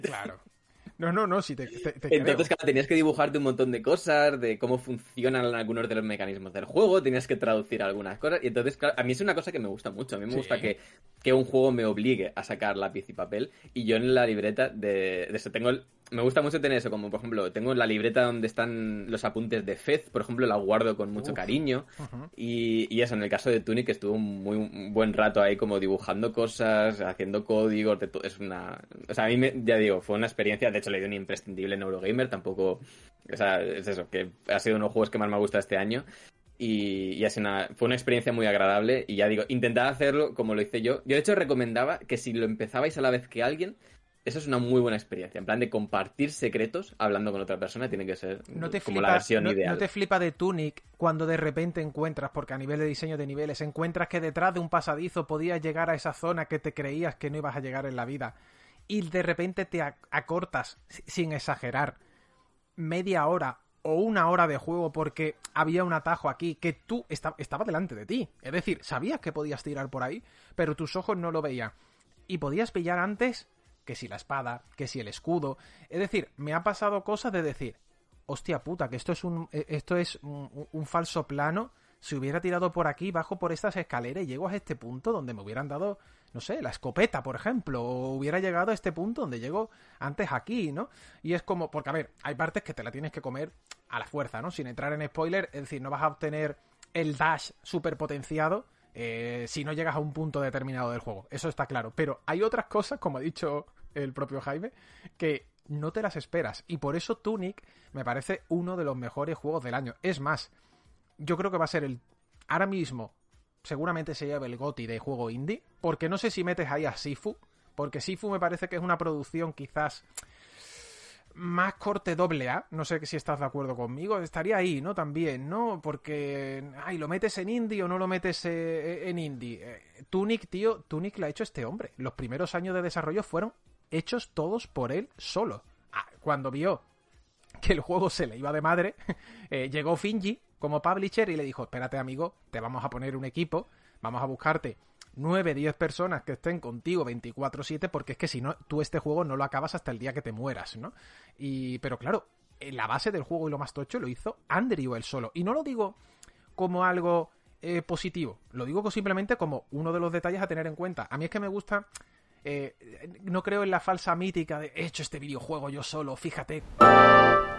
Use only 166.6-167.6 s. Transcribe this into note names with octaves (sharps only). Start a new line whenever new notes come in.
F2 A#2 G4 D5 E6